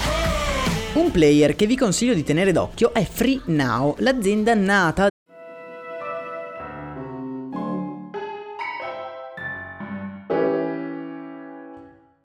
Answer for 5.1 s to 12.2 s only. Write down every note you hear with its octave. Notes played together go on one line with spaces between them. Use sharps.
B4 E5
D5 D6
D2 E6 E7
C3 F#4
D2 F#3 G#5 C6
G#4 A5
A#5 B5 B6 C#7
C5 E5 G5
F#1 A6
G2
E3 C#4 G4 B4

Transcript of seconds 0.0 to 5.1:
Un player che vi consiglio di tenere d'occhio è FreeNow, l'azienda nata